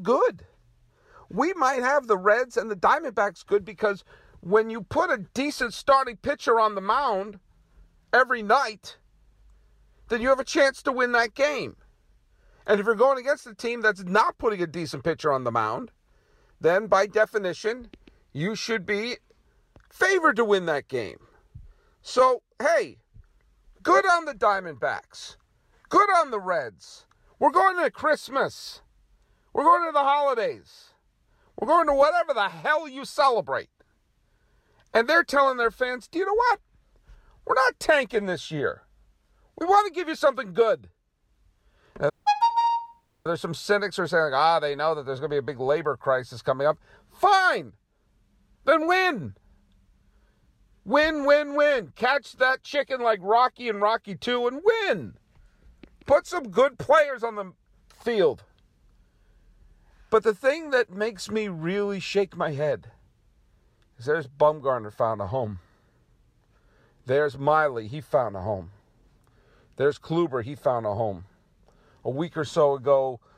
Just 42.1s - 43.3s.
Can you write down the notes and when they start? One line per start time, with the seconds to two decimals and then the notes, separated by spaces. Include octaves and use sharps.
42.27 G#5
42.41 A#5
42.57 A#5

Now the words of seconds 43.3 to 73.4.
there's some cynics who are saying, ah, they know that there's going to be a big labor crisis coming up. Fine. Then win. Win, win, win. Catch that chicken like Rocky and Rocky 2 and win. Put some good players on the field. But the thing that makes me really shake my head is there's Bumgarner found a home. There's Miley, he found a home. There's Kluber, he found a home. A week or so ago,